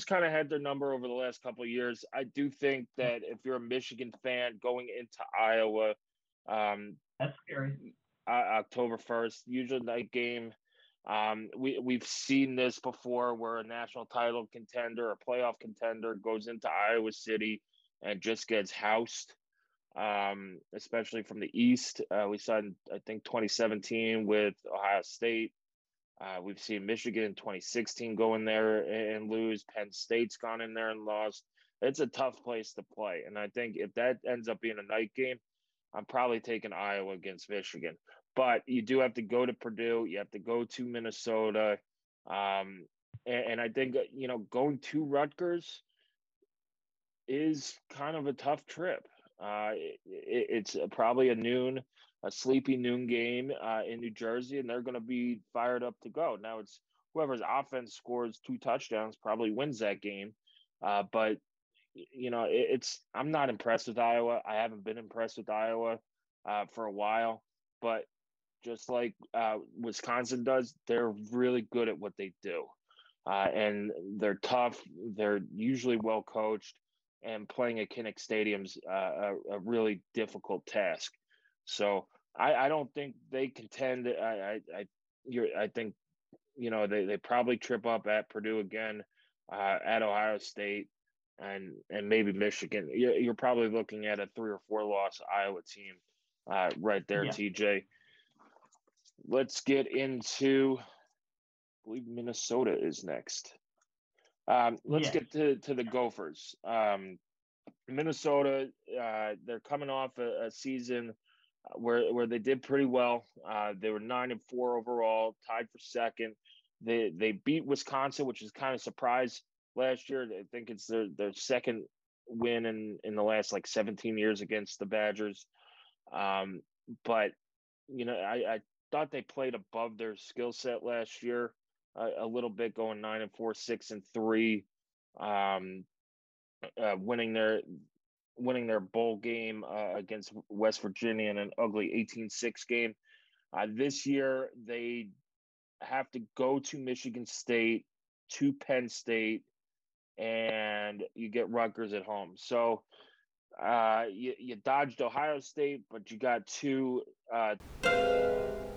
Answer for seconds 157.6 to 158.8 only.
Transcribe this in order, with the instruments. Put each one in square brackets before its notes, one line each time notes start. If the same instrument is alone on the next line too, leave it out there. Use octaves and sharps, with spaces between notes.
[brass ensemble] C3 G#3 [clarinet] B4 [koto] C5 F5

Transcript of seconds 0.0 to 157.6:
kind of had their number over the last couple of years. I do think that if you're a Michigan fan going into Iowa, um, that's scary. Uh, October first, usually night game. Um, we we've seen this before, where a national title contender, a playoff contender, goes into Iowa City and just gets housed. Um, especially from the East, uh, we saw in, I think 2017 with Ohio State. Uh, we've seen Michigan in 2016 go in there and lose. Penn State's gone in there and lost. It's a tough place to play. And I think if that ends up being a night game, I'm probably taking Iowa against Michigan. But you do have to go to Purdue. You have to go to Minnesota. Um, and, and I think, you know, going to Rutgers is kind of a tough trip. Uh, it, it's probably a noon a sleepy noon game uh, in New Jersey, and they're going to be fired up to go. Now it's whoever's offense scores two touchdowns probably wins that game. Uh, but you know, it, it's I'm not impressed with Iowa. I haven't been impressed with Iowa uh, for a while, but just like uh, Wisconsin does, they're really good at what they do, uh, and they're tough. They're usually well coached, and playing at Kinnick Stadium's uh, a, a really difficult task. So I, I don't think they contend. I I I, you're, I think you know they, they probably trip up at Purdue again, uh, at Ohio State, and and maybe Michigan. You're, you're probably looking at a three or four loss Iowa team, uh, right there, yeah. TJ. Let's get into. I believe Minnesota is next. Um, let's get to, to the Gophers. Um, Minnesota, uh, they're coming off a, a, season where where they did pretty well. Uh, they were nine and four overall, tied for second. They they beat Wisconsin, which is kind of surprise last year. I think it's their their second win in in the last like 17 years against the Badgers. Um, but you know, I, I thought they played above their skill set last year a, a, little bit, going nine and four, six and three, um, uh, winning their winning their bowl game uh, against West Virginia in an ugly 18-6 game. Uh, this year they have to go to Michigan State, to Penn State, and you get Rutgers at home. So uh, you, you dodged Ohio State, but you got two uh,